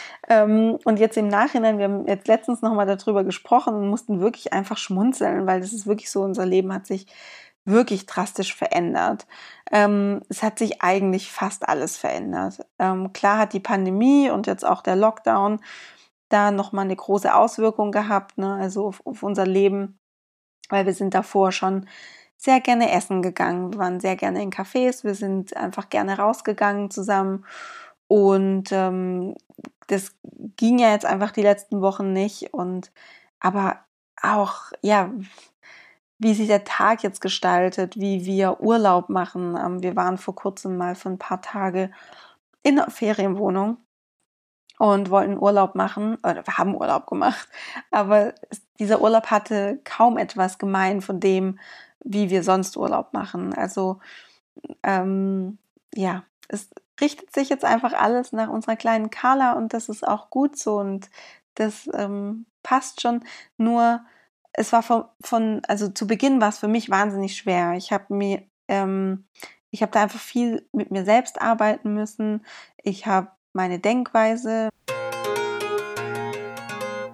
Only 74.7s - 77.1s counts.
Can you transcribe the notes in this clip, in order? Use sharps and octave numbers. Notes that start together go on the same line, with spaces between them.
A#2 C5
C5
G#3
A#4
G#3 G#4
F4
A#2 F4
D#4
A#2 C5
C#5
G#3
C5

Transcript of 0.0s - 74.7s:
Ähm, und jetzt im Nachhinein, wir haben jetzt letztens nochmal darüber gesprochen und mussten wirklich einfach schmunzeln, weil das ist wirklich so, unser Leben hat sich wirklich drastisch verändert. Ähm, es hat sich eigentlich fast alles verändert. Ähm, klar hat die Pandemie und jetzt auch der Lockdown da nochmal eine große Auswirkung gehabt, ne? also auf unser Leben, weil wir sind davor schon sehr gerne essen gegangen. Wir waren sehr gerne in Cafés, wir sind einfach gerne rausgegangen zusammen. Und ähm, das ging ja jetzt einfach die letzten Wochen nicht. Und aber auch, ja, wie sich der Tag jetzt gestaltet, wie wir Urlaub machen. Ähm, wir waren vor kurzem mal für ein paar Tage in einer Ferienwohnung und wollten Urlaub machen, oder wir haben Urlaub gemacht, aber dieser Urlaub hatte kaum etwas gemein von dem, wie wir sonst Urlaub machen. Also ähm, ja, es richtet sich jetzt einfach alles nach unserer kleinen Carla und das ist auch gut so und das ähm, passt schon. Nur es war von, von, also zu Beginn war es für mich wahnsinnig schwer. Ich habe mir, ähm, ich habe da einfach viel mit mir selbst arbeiten müssen. Ich habe meine Denkweise,